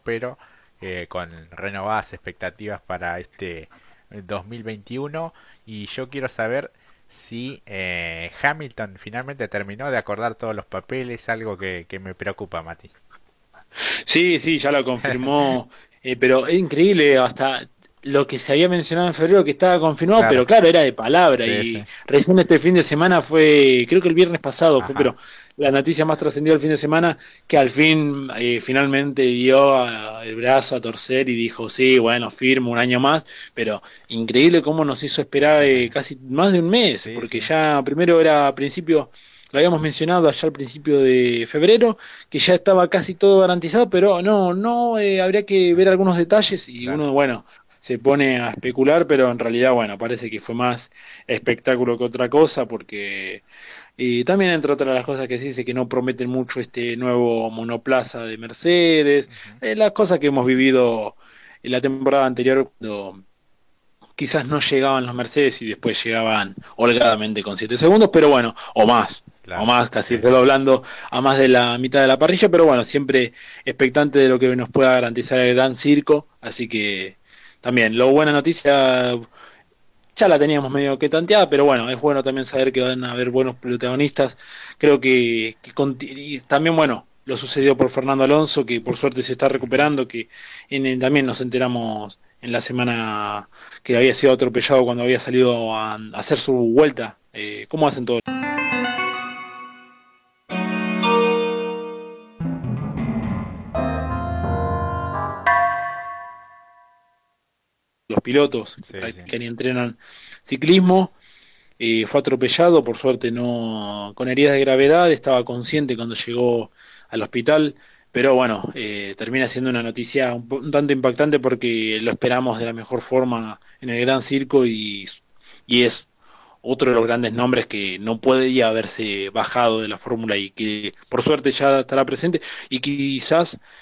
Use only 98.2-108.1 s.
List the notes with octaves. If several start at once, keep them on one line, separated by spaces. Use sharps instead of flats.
C4
D4
C5
B3
F#5
F#4
D#6
F#3 A3 D#4
A#4 A#5 D6
E3 C4
B2 G#3
D3 G#3
A1 G3 A3 A#3
E1 F#2 G#3 A3
D#2 A#3 C4 F4 E5 D#6
E2 A2 F4
F#1
G#3 E4 G4
F5 B5 C#6 G6 A6 B6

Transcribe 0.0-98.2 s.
Pero eh, con renovadas expectativas para este 2021. Y yo quiero saber si eh, Hamilton finalmente terminó de acordar todos los papeles, algo que, que me preocupa, Mati. Sí, sí, ya lo confirmó, pero es increíble, hasta lo que se había mencionado en febrero que estaba confirmado, pero claro, era de palabra y recién este fin de semana fue, creo que el viernes pasado fue, pero la noticia más trascendida el fin de semana que al fin eh, finalmente dio el brazo a torcer y dijo, sí, bueno, firmo un año más, pero increíble cómo nos hizo esperar eh, casi más de un mes, porque ya primero era a principio lo habíamos mencionado allá al principio de febrero, que ya estaba casi todo garantizado, pero no, no, eh, habría que ver algunos detalles y uno, bueno, se pone a especular, pero en realidad, bueno, parece que fue más espectáculo que otra cosa, porque y también entre otras las cosas que se dice que no prometen mucho este nuevo monoplaza de Mercedes, eh, las cosas que hemos vivido en la temporada anterior cuando quizás no llegaban los Mercedes y después llegaban holgadamente con 7 segundos, pero bueno, o más, o más, casi hablando a más de la mitad de la parrilla, pero bueno, siempre expectante de lo que nos pueda garantizar el gran circo, así que también, lo buena noticia, ya la teníamos medio que tanteada, pero bueno, es bueno también saber que van a haber buenos protagonistas. Creo que, y también, bueno, lo sucedió por Fernando Alonso, que por suerte se está recuperando, que en, también nos enteramos en la semana que había sido atropellado cuando había salido a, hacer su vuelta, eh, como hacen todos